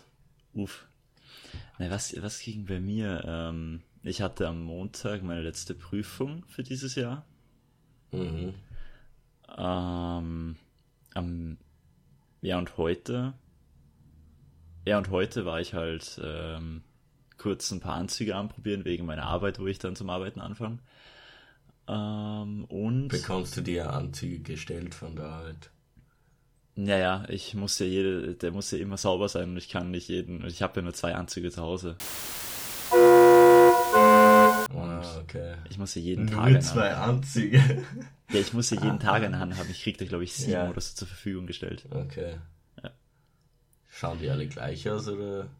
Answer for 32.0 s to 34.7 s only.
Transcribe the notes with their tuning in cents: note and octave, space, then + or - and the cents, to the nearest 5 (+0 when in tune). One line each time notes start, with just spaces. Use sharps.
F4 +20 B4 -20
A3 -25 C5 +0 F#5 -20